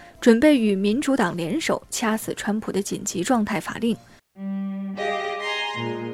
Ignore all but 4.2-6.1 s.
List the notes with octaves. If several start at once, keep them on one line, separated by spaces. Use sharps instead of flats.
G3
G4 G#4 D#5 F5
G#5 A#5 C6
A#2 G#3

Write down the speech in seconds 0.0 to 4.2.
准备与民主党联手掐死川普的紧急状态法令。